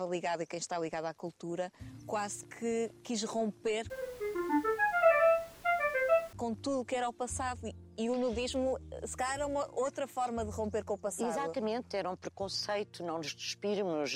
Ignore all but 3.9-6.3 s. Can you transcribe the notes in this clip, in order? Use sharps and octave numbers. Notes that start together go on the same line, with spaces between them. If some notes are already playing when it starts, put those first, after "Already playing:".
C5
B4
G#4
F4
D4
A4
G#5
F5
E5
D5
E5
F5
D5
C5
E5